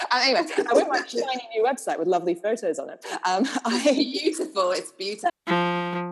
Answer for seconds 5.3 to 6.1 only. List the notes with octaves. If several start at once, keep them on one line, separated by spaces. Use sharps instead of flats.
F3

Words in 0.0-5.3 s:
Uh, anyway, I went my shiny new website with lovely photos on it. Um, I, beautiful, it's beautiful.